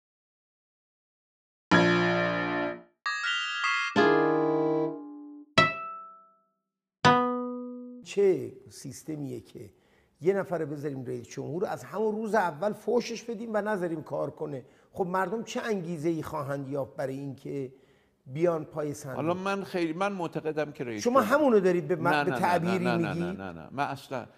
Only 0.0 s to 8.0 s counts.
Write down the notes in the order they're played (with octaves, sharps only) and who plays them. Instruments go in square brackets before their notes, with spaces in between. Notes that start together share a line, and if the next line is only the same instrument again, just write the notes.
[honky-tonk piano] A#1 F3 G#6
[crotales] D6 D#6 G#6 A#6
F6 F#6 A#6 B6 F7 G7
C#6 D#6 B6 C7 E7
[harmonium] D#3 E4 [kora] D4 F4 G#4
[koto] E5
B3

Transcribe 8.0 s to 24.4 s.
چه سیستمیه که یه نفر بذاریم رئیس جمهور از همون روز اول فوشش بدیم و نذاریم کار کنه. خب مردم چه انگیزه ای خواهند یافت برای اینکه بیان پای صندوق. حالا من خیلی من معتقدم که رئیس شما همونو دارید به, نه، به تعبیری نه، میگی نه نه نه. من اصلا